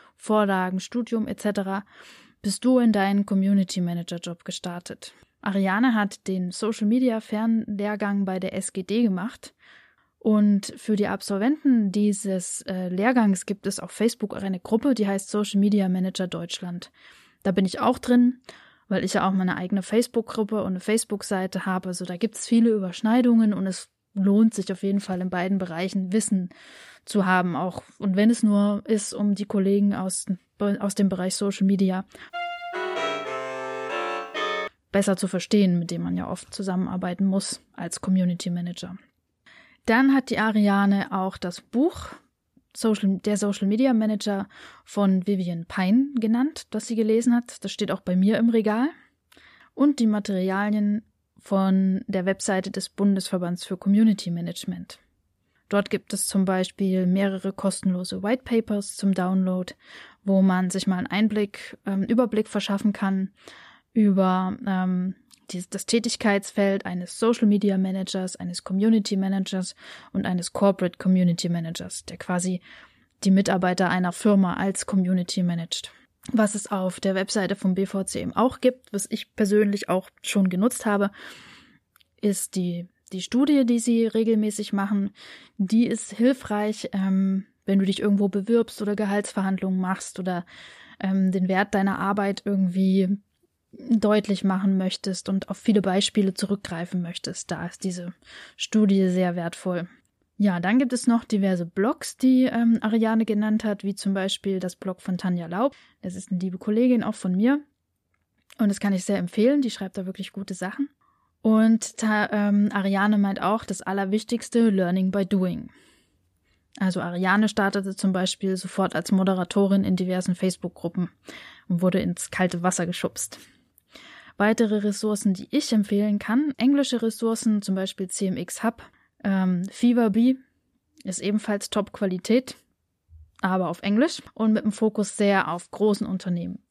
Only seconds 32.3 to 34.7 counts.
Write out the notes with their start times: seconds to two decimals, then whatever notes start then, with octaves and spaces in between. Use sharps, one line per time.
32.34 F5
32.73 G3 G#3 E4 F#4
32.96 G2 C#3 A#4 E5
33.25 C3 A4
33.90 G3 C#4 D4 F4 A4 C#5
34.35 F#2 G#4 A4 C#5 D#5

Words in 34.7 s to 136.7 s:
besser zu verstehen, mit dem man ja oft zusammenarbeiten muss als Community Manager. Dann hat die Ariane auch das Buch Social, der Social Media Manager von Vivian Pine genannt, das sie gelesen hat. Das steht auch bei mir im Regal. Und die Materialien von der Webseite des Bundesverbands für Community Management. Dort gibt es zum Beispiel mehrere kostenlose White Papers zum Download, wo man sich mal einen Einblick, ähm, Überblick verschaffen kann, über ähm, die, das Tätigkeitsfeld eines Social Media Managers, eines Community Managers und eines Corporate Community Managers, der quasi die Mitarbeiter einer Firma als Community managt. Was es auf der Webseite vom BVCM auch gibt, was ich persönlich auch schon genutzt habe, ist die, die Studie, die sie regelmäßig machen. Die ist hilfreich, ähm, wenn du dich irgendwo bewirbst oder Gehaltsverhandlungen machst oder ähm, den Wert deiner Arbeit irgendwie deutlich machen möchtest und auf viele Beispiele zurückgreifen möchtest. Da ist diese Studie sehr wertvoll. Ja, dann gibt es noch diverse Blogs, die ähm, Ariane genannt hat, wie zum Beispiel das Blog von Tanja Laub. Das ist eine liebe Kollegin auch von mir. Und das kann ich sehr empfehlen. Die schreibt da wirklich gute Sachen. Und ta, ähm, Ariane meint auch, das Allerwichtigste, Learning by Doing. Also Ariane startete zum Beispiel sofort als Moderatorin in diversen Facebook-Gruppen und wurde ins kalte Wasser geschubst. Weitere Ressourcen, die ich empfehlen kann, englische Ressourcen, zum Beispiel CMX Hub, ähm, Feverbee ist ebenfalls Top-Qualität, aber auf Englisch und mit dem Fokus sehr auf großen Unternehmen.